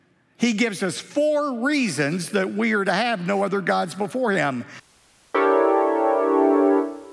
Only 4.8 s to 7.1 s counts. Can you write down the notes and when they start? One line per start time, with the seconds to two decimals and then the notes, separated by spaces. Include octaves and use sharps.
5.34 D4 E4 G4 A4 A#4 C#5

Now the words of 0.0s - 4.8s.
he gives us four reasons that we are to have no other gods before him.